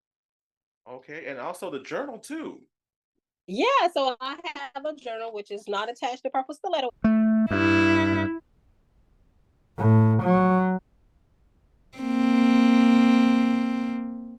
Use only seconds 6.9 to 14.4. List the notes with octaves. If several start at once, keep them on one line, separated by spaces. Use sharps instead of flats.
A3
G2 E4
A2
F#3
A#3 C4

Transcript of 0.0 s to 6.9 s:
Okay, and also the journal too. Yeah, so I have a journal which is not attached to Purple Stiletto.